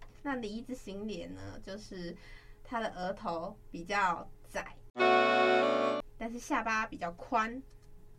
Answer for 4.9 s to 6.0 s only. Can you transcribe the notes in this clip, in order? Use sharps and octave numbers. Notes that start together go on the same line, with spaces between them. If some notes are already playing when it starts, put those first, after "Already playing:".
B2 A3 C#4 F#4
D4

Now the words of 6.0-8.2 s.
但是下巴比较宽，